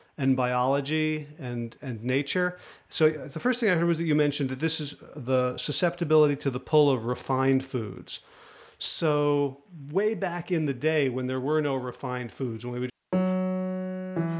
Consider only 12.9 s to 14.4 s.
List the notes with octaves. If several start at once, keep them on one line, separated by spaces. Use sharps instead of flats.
F#3
E3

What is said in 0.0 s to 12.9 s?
and biology and and nature. So the first thing I heard was that you mentioned that this is the susceptibility to the pull of refined foods. So way back in the day when there were no refined foods, when we would